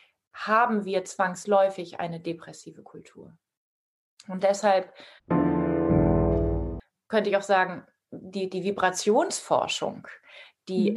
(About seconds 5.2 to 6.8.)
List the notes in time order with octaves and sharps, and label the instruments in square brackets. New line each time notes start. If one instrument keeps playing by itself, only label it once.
[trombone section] E2 [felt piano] D3 F3 A3
[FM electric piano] A#1 G2 D#3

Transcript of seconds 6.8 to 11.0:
könnte ich auch sagen, die, die Vibrationsforschung, die mhm.